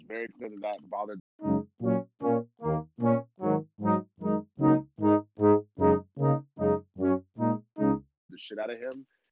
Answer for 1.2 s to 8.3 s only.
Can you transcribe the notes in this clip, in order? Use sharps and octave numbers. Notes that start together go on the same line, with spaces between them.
F#2 C#3 G#3 D#4
A#2 F#3 C#4
A#2 A#3 C#4
D#2 D#3 A#3
A#2 A#3 C#4
G#2 D#3 F#3
G#2 F#3 D#4
F#2 D#3 G#3 D#4
C#2 C#3 F#3 A#3 D#4
G#2 D#3 G#3 D#4
G#2 G#3 D#4
F#2 C#3 G#3 D#4
C#3 A#3 D#4
F#2 C#3 G#3 D#4
F#2 F#3 C#4
A#2 G#3 D#4
C#2 C#3 G#3 D#4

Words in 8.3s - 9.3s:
the shit out of him.